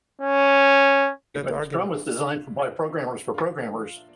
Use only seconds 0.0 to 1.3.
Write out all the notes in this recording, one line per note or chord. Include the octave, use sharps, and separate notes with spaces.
C#4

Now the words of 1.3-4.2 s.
that but argument, Scrum was designed by programmers for programmers.